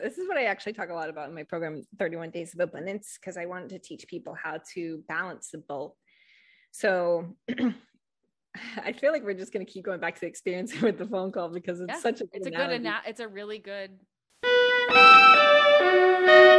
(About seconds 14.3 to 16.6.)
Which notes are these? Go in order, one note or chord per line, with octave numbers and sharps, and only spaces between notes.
B4
G5 E6
D5
F#4
F#4 D#5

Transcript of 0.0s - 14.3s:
This is what I actually talk a lot about in my program, 31 Days of Abundance, because I wanted to teach people how to balance the both. So I feel like we're just going to keep going back to the experience with the phone call because it's yeah, such a it's a analogy. good ana- it's a really good